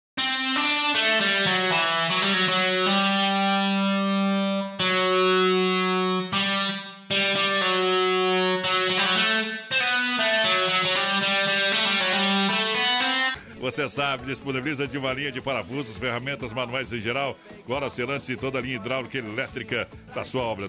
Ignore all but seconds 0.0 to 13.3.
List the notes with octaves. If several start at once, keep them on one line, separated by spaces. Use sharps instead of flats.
C4
D4
A3
G3
F#3
E3
F#3
G3
F#3
F#3
G3
F#3
G3
G3
G3
F#3
F#3
F#3
G3
F#3
A3
C4
B3
A3
F#3
F#3
F#3
G3
G3
G3
A3
G3
F#3
G3
A3
B3
C4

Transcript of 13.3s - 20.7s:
Você sabe, disponibiliza de uma linha de parafusos, ferramentas manuais em geral, cora selantes e toda a linha hidráulica e elétrica da sua obra.